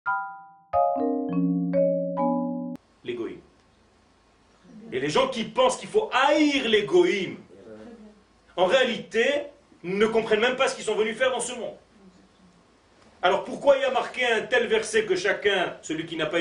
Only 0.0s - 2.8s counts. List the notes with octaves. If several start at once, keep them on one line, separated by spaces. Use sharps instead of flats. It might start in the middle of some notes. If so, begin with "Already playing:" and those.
G5 B5 D#6 F6
C#5 D#5 F5 G#5 D#6
C4 D4 A#4
F3 C#4
C#5 D#5
B3 D4 C#5 G#5 B5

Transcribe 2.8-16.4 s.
l'égoïme. Et les gens qui pensent qu'il faut haïr l'égoïme, en réalité, ne comprennent même pas ce qu'ils sont venus faire dans ce monde. Alors pourquoi il y a marqué un tel verset que chacun, celui qui n'a pas